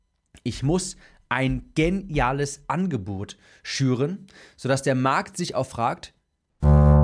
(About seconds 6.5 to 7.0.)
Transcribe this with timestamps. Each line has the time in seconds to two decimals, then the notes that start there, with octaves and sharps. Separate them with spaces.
6.64 D2